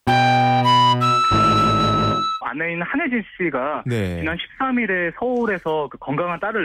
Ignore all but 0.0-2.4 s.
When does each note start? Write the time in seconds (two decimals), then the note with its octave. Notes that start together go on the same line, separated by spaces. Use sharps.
0.07 B2 G5
0.64 B5
1.01 E6
1.31 G#1 A2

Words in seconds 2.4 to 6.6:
아내인 한혜진 씨가 네. 지난 13일에 서울에서 그 건강한 딸을